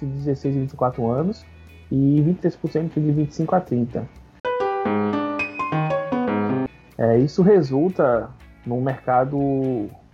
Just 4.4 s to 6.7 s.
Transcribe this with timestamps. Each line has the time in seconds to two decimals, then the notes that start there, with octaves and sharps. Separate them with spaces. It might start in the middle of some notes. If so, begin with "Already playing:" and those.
4.45 B4
4.60 G4
4.85 G#2
5.13 D4
5.39 D#7
5.59 C6
5.72 D#3
5.90 C#5
6.12 B3
6.28 G#2
6.49 C3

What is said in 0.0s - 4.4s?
16 e 24 anos e 23% de 25 a 30.